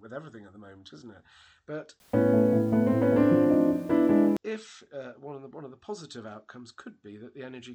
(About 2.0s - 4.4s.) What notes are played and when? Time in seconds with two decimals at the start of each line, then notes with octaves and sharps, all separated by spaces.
2.13 A2 B3 C#4
2.33 A3
2.53 A2
2.72 A3 B3
2.87 C4
2.92 A2
3.01 B3 C#4
3.12 A3 C4 D4
3.31 F3
3.50 D#4
3.70 D#4
3.89 B3 D4 E4
4.09 G#3 D4 E4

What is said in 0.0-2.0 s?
with everything at the moment, isn't it? But